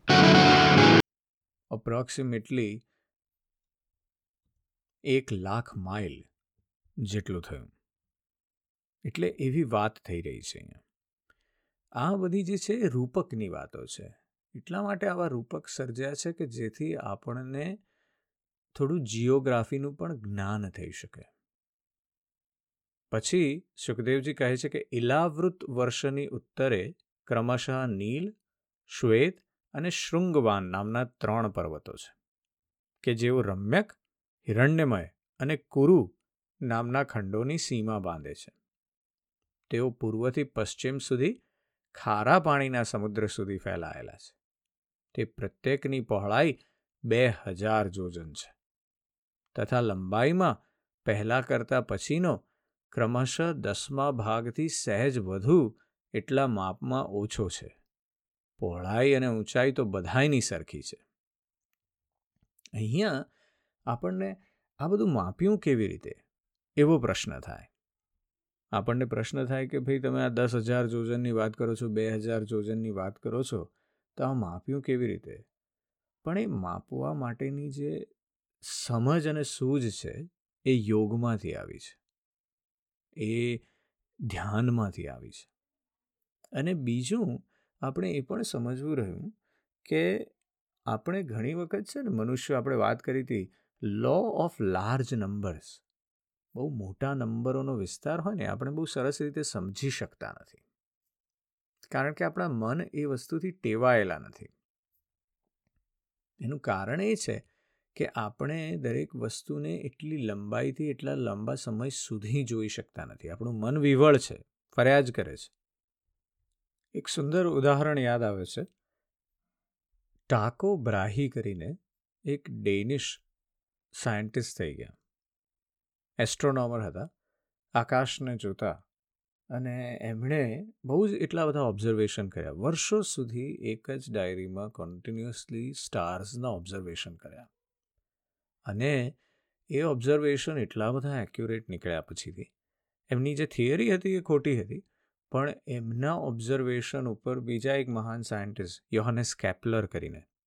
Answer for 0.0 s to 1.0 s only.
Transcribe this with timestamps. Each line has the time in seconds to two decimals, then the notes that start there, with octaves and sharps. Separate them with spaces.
0.09 F#2 D3 F#4
0.23 E4
0.35 F#4
0.43 F#2 D3
0.77 A2 E3 G#4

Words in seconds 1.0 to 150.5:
અપ્રોક્સિમેટલી એક લાખ માઇલ જેટલું થયું. એટલે એવી વાત થઈ રહી છે અહીંયા. આ બધી જે છે રૂપકની વાતો છે. એટલા માટે આવા રૂપક સર્જ્યા છે કે જેથી આપણને થોડું જીઓગ્રાફીનું પણ જ્ઞાન થઈ શકે. પછી સુખદેવજી કહે છે કે ઇલાવૃત વર્ષની ઉત્તરે ક્રમશઃ નીલ, શ્વેત અને શૃંગવાન નામના ત્રણ પર્વતો છે, કે જેઓ રમ્યક, હિરણ્યમય અને કુરુ નામના ખંડોની સીમા બાંધે છે. તેઓ પૂર્વથી પશ્ચિમ સુધી ખારા પાણીના સમુદ્ર સુધી ફેલાયેલા છે. તે પ્રત્યેકની પહોળાઈ બે હજાર જોજન છે. તથા લંબાઈમાં પહેલાં કરતાં પછીનો ક્રમશઃ દસમા ભાગથી સહેજ વધુ એટલા માપમાં ઓછો છે. પહોળાઈ અને ઊંચાઈ તો બધાયની સરખી છે. અહીંયા આપણને આ બધું માપ્યું કેવી રીતે? એવો પ્રશ્ન થાય. આપણને પ્રશ્ન થાય કે ભાઈ તમે આ દસ હજાર જોજનની વાત કરો છો, બે હજાર જોજનની વાત કરો છો, તો આ માપ્યું કેવી રીતે? પણ એ માપવા માટેની જે સમજ અને સૂઝ છે, એ યોગમાંથી આવી છે. એ ધ્યાનમાંથી આવી છે. અને બીજું, આપણે એ પણ સમજવું રહ્યું કે આપણે ઘણી વખત છે ને મનુષ્ય, આપણે વાત કરી હતી લો ઓફ લાર્જ નંબર્સ બહુ મોટા નંબરોનો વિસ્તાર હોય ને, આપણે બહુ સરસ રીતે સમજી શકતા નથી. કારણ કે આપણા મન એ વસ્તુથી ટેવાયેલા નથી. એનું કારણ એ છે કે આપણે દરેક વસ્તુને એટલી લંબાઈથી એટલા લાંબા સમય સુધી જોઈ શકતા નથી. આપણું મન વિવળ છે, ફરિયાદ કરે છે. એક સુંદર ઉદાહરણ યાદ આવે છે. ટાકો બ્રાહી કરીને એક ડેનિશ સાયન્ટિસ્ટ થઈ ગયા. એસ્ટ્રોનોમર હતા. આકાશને જોતા અને એમણે બહુ જ એટલા બધા ઓબ્ઝર્વેશન કર્યા. વર્ષો સુધી એક જ ડાયરીમાં કન્ટિન્યુઅસલી સ્ટાર્સના ઓબ્ઝર્વેશન કર્યા. અને એ ઓબ્ઝર્વેશન એટલા બધા એક્યુરેટ નીકળ્યા પછીથી. એમની જે થિયરી હતી એ ખોટી હતી, પણ એમના ઓબ્ઝર્વેશન ઉપર બીજા એક મહાન સાયન્ટિસ્ટ યોહાનેસ કેપ્લર કરીને,